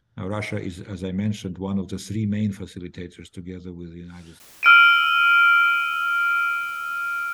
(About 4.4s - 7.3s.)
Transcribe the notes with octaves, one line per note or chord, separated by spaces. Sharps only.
E6 F6 D7 D#7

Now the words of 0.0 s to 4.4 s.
Russia is, as I mentioned, one of the three main facilitators together with the United